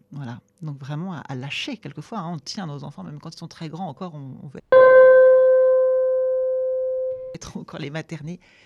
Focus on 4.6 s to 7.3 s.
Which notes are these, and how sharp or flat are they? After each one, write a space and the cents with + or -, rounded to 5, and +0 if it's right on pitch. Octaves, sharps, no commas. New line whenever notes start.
C5 -20